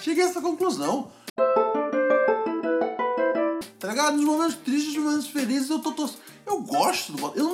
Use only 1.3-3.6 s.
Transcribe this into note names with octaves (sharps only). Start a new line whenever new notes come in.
C5 E5
A4
D4 D5
D4 C5
D5
A4
E4
E4 B4
A4 F#5
B4
E4 C5
E4 D5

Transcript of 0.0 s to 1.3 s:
Cheguei a essa conclusão.